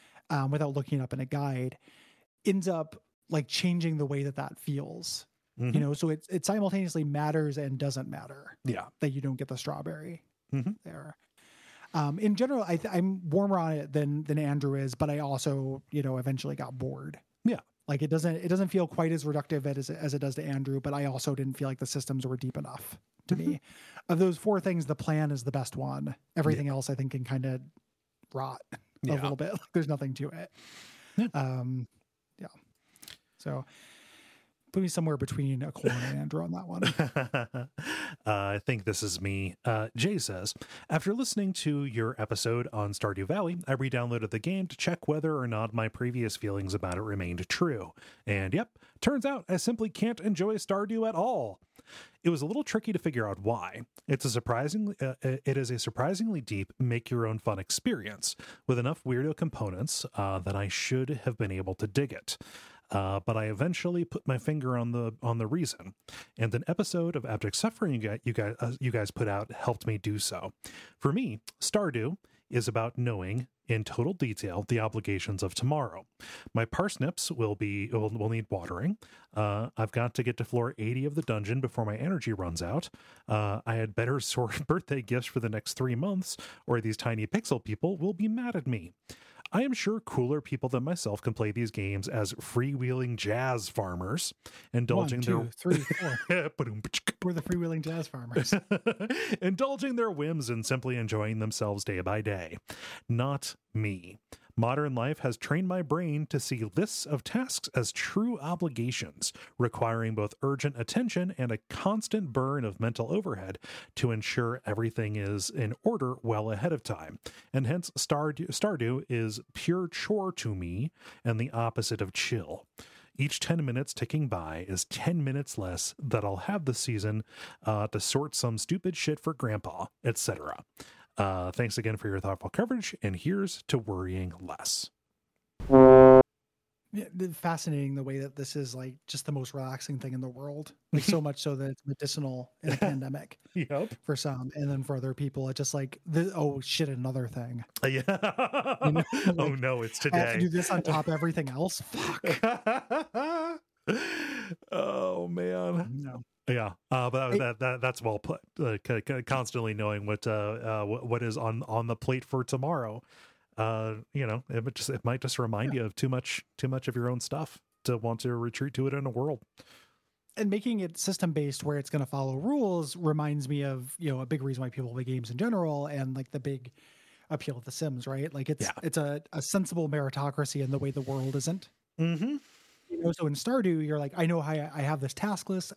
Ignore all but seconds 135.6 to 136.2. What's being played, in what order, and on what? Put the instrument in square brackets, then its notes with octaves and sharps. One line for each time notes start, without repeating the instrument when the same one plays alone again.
[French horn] C3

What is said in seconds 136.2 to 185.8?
Yeah, fascinating the way that this is like just the most relaxing thing in the world. Like so much so that it's medicinal in a pandemic Yep. for some, and then for other people, it's just like the, oh shit, another thing. Yeah. oh no, it's today. I have to do this on top of everything else. Fuck. oh man. No. Yeah, uh, but that, that, that that's well put. Uh, c- c- constantly knowing what uh, uh, what, is on on the plate for tomorrow. Uh, you know, it might just it might just remind you of too much too much of your own stuff to want to retreat to it in a world. and making it system based where it's going to follow rules reminds me of you know a big reason why people play games in general and like the big appeal of the sims right like it's Yeah. it's a, a sensible meritocracy in the way the world isn't mm-hmm. You know so in stardew you're like i know how i have this task list.